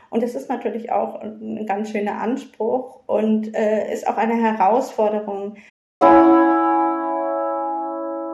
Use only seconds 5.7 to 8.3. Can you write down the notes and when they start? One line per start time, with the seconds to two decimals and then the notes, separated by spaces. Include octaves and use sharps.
6.01 C#4 E4 C#5 F#5